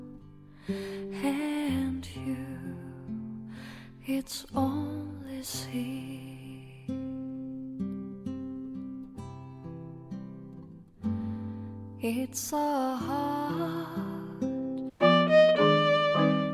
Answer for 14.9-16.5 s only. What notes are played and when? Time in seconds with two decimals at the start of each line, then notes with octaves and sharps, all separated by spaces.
15.01 F3 B3 F4 D5
15.29 D#5
15.58 D#3 G#3 D4 G#4 D5
16.14 D#3 G3 C4 D#4 B4